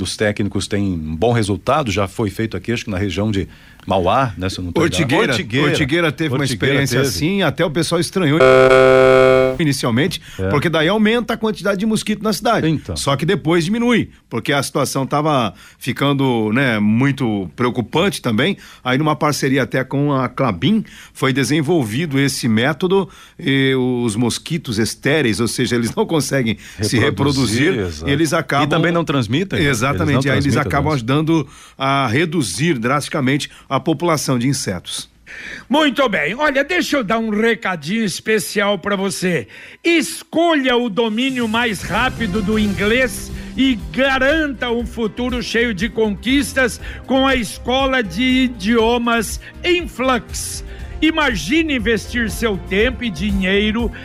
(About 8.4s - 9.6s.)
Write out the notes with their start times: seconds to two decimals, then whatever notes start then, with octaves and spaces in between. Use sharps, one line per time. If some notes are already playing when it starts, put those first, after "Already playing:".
Already playing: C3
8.69 C3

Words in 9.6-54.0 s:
inicialmente, é. porque daí aumenta a quantidade de mosquito na cidade. Então. Só que depois diminui, porque a situação estava ficando, né, muito preocupante também. Aí numa parceria até com a Clabin, foi desenvolvido esse método e os mosquitos estéreis, ou seja, eles não conseguem reproduzir, se reproduzir, exato. eles acabam E também não transmitem. Né? Exatamente, eles aí eles acabam ajudando a reduzir drasticamente a população de insetos. Muito bem, olha, deixa eu dar um recadinho especial para você. Escolha o domínio mais rápido do inglês e garanta um futuro cheio de conquistas com a escola de idiomas Influx. Imagine investir seu tempo e dinheiro